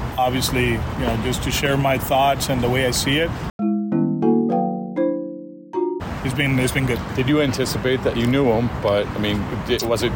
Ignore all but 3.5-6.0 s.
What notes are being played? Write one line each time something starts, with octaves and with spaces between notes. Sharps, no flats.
G#3 E4
D#3 G3 B3 C#4 E4
A#3 D4 E4 F#4 A4 G#5
F#3 B4 F5 G5
D4 E4 C5
D4 F4 F#4 A#5